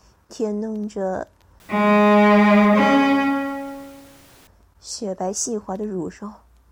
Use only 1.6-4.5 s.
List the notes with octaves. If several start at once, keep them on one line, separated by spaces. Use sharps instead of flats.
G#3
C#4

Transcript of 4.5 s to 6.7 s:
雪白细滑的乳肉，